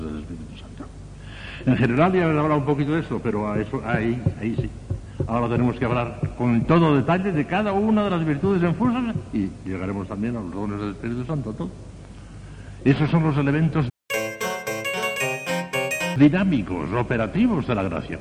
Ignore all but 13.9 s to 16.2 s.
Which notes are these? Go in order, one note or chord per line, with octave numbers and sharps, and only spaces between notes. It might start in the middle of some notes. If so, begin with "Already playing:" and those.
C#5
A2 C5
F#3 A3 C5
A2 C5
C#5
F#3 A3
C#5
C#5
C3 D#5
F3 C4 D#4
C3 C#5
D#5
F3 D#4